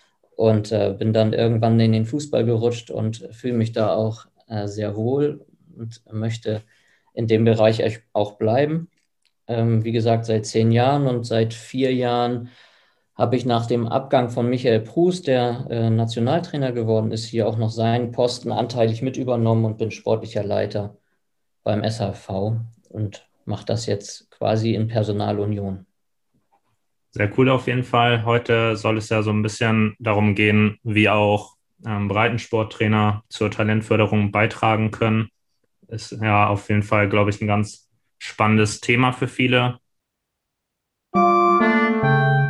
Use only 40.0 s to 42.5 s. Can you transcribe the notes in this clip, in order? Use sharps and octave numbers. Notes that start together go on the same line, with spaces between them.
G3 F4 D6
A3 A#3 D4
C#3 G5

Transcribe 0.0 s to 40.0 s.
und äh, bin dann irgendwann in den Fußball gerutscht und fühle mich da auch äh, sehr wohl und möchte in dem Bereich auch bleiben. Ähm, wie gesagt, seit zehn Jahren und seit vier Jahren habe ich nach dem Abgang von Michael Prus, der äh, Nationaltrainer geworden ist, hier auch noch seinen Posten anteilig mit übernommen und bin sportlicher Leiter beim SHV und mache das jetzt quasi in Personalunion. Sehr cool auf jeden Fall. Heute soll es ja so ein bisschen darum gehen, wie auch ähm, Breitensporttrainer zur Talentförderung beitragen können. Ist ja auf jeden Fall, glaube ich, ein ganz spannendes Thema für viele.